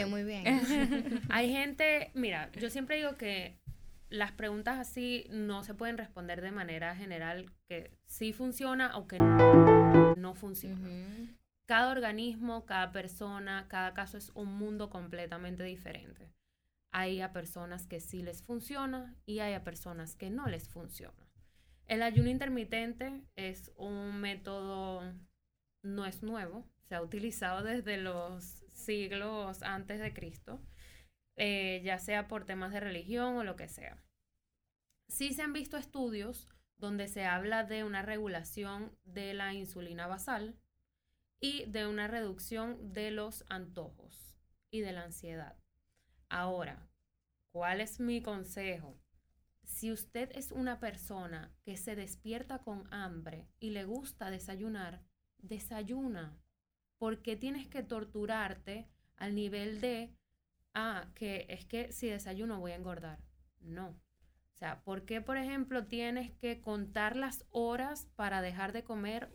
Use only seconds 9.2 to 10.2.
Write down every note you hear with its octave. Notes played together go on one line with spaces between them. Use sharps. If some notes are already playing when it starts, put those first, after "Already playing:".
Already playing: A2 E3
B4
E3
A4
E3 B4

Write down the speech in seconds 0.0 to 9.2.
bien, muy bien. Hay gente, mira, yo siempre digo que las preguntas así no se pueden responder de manera general que sí funciona o que